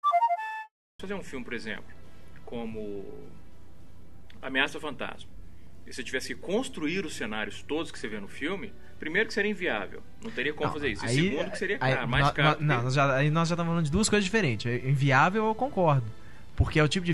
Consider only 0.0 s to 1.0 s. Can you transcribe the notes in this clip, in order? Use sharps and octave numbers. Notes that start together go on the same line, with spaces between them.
D6
F5
A#5
F5
A5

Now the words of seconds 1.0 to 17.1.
fazer um filme, por exemplo, como Ameaça Fantasma, e você tivesse que construir os cenários todos que você vê no filme, primeiro que seria inviável. Não teria como Não, fazer isso. E aí- segundo que seria aí caro, mais caro. não, nós já, aí nós já estamos falando de duas coisas diferentes. É Inviável, eu concordo. Porque é o tipo de